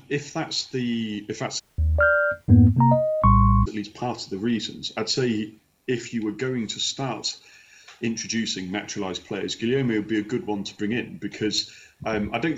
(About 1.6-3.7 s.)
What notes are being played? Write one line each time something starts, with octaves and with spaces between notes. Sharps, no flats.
D#2
D5 F6 G6
F2 G#2 A#3 B3
C3 A#3 A#5
D#5
A#1 A2 G3 C6 C#6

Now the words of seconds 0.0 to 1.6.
if that's the if that's